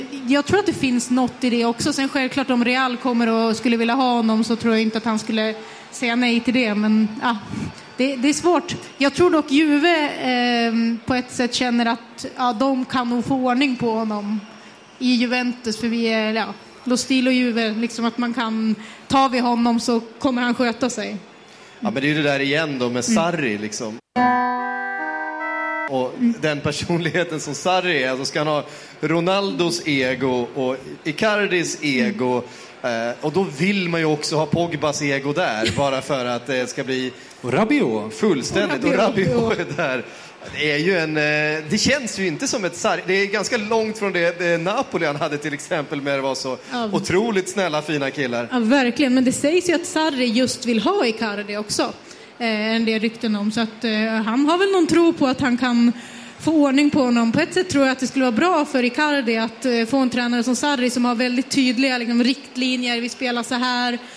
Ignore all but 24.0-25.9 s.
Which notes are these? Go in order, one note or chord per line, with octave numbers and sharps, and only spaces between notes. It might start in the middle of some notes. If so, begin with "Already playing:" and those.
B3 G4
G4
D#4
E5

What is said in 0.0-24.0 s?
jag tror att det finns något i det också. Sen självklart om Real kommer och skulle vilja ha honom så tror jag inte att han skulle säga nej till det. Men ja, det, det är svårt. Jag tror dock Juve eh, på ett sätt känner att ja, de kan nog få ordning på honom i Juventus. För vi är, ja, Lo Stilo Juve, liksom att man kan, tar vi honom så kommer han sköta sig. Ja, men det är ju det där igen då med Sarri liksom.